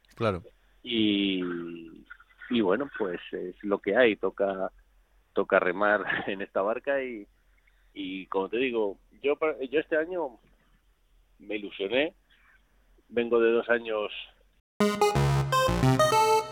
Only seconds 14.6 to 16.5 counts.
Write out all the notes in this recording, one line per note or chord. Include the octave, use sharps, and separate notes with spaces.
G#3
G#4
C#2
C5
A#1
C3
D#5
A4